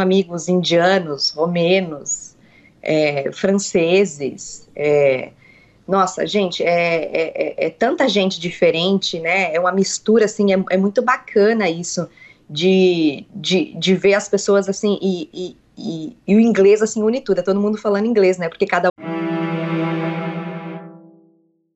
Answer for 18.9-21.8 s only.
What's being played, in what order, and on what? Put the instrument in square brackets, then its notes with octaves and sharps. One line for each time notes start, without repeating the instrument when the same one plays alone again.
[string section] E3 F3 G3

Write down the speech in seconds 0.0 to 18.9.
amigos indianos, romenos, é, franceses, é, nossa, gente, é, é, é, é, tanta gente diferente, né? É uma mistura, assim, é, é muito bacana isso de, de, de ver as pessoas assim e, e, e, e, o inglês assim une tudo, é todo mundo falando inglês, né? Porque cada